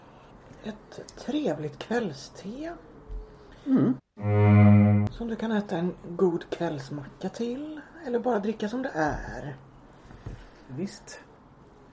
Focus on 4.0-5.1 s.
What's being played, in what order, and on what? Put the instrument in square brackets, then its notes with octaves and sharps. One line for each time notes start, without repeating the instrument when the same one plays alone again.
[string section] G#2